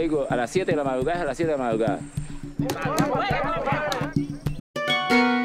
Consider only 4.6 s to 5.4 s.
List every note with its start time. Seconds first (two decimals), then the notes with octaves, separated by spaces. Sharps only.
4.76 D5
4.88 F#5 C#6
5.10 B3 A#4 B4 C#6